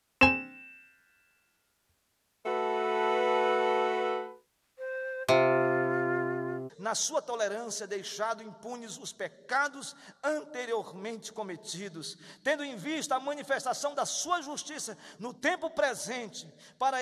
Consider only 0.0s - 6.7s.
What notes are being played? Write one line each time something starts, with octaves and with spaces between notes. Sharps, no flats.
C4 G#5 E7
A3 F#4 A4 B4
C5
C3 F4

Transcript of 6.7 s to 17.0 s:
na sua tolerância deixado impunes os pecados anteriormente cometidos, tendo em vista a manifestação da sua justiça no tempo presente, para